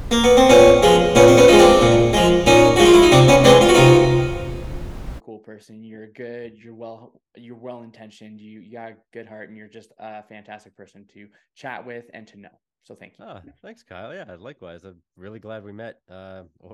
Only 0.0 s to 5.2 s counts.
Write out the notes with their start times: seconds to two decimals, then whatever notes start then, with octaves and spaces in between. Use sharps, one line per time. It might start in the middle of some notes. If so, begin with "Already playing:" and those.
0.11 A#3
0.24 B3
0.37 C4
0.50 A#2 B3 C#4
0.83 F3 G#3
1.15 A#2 B3 C#4
1.28 C4
1.37 B3 C#4
1.48 F3 G#3 D#4
1.59 C4 D4
1.82 A#2
2.13 F3 G#3
2.46 A#2 C#4 D#4
2.76 F3 G#3 F#4
2.86 F4
2.94 E4
3.02 D#4
3.12 C3 C4 D4
3.28 B3 C#4
3.44 E3 G#3 C4 D4
3.61 F4
3.69 F#4
3.75 C3 D#4 F4